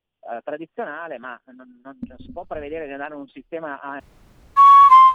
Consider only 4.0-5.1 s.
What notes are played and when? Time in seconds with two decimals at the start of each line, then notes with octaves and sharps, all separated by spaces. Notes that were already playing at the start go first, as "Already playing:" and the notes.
4.57 C#6
4.90 C6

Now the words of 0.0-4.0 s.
eh, tradizionale, ma non, non, non, si può prevedere di andare in un sistema a